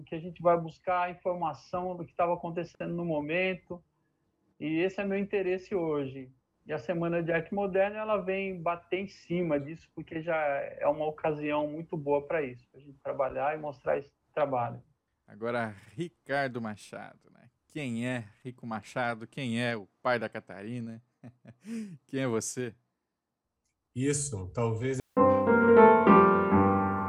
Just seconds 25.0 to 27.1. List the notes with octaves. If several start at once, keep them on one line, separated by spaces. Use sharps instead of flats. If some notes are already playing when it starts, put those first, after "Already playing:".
G2 C4 C5
A#3 A#4
A#3
A#4
A3 A4
F3 G3 G4
G2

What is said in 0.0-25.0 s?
que a gente vai buscar informação do que estava acontecendo no momento. E esse é meu interesse hoje. E a Semana de Arte Moderna ela vem bater em cima disso, porque já é uma ocasião muito boa para isso, para a gente trabalhar e mostrar esse trabalho. Agora, Ricardo Machado, né? Quem é Rico Machado? Quem é o pai da Catarina? Quem é você? Isso, talvez